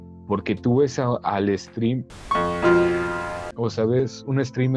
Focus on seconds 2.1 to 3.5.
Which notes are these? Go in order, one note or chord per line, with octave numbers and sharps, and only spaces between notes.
F2 C#6
F2 B2 F3 F4